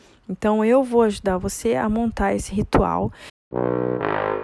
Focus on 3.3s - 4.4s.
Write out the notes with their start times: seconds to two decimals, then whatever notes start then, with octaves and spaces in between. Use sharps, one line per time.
3.52 B1
3.99 G#1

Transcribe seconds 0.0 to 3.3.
Então eu vou ajudar você a montar esse ritual